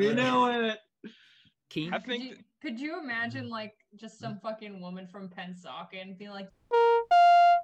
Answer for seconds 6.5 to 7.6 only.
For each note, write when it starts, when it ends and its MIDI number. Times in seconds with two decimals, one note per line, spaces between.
6.72 6.99 70
7.12 7.56 77